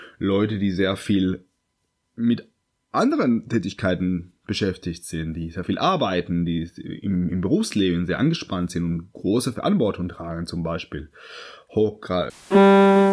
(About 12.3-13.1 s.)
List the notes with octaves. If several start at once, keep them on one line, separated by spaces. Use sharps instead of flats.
G3